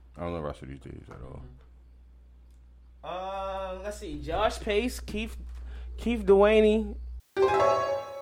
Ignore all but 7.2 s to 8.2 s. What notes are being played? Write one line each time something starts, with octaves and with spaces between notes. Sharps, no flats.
G4
C5
G#5
E5
C#5